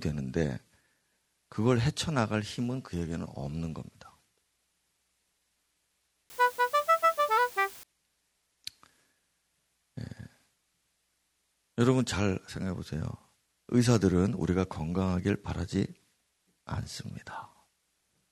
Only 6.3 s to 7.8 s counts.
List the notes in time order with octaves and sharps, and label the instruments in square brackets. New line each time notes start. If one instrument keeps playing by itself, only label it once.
[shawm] B4
B4
D5
E5
E5
D5
A4
B4
G4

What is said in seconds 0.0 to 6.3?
되는데, 그걸 헤쳐나갈 힘은 그에게는 없는 겁니다.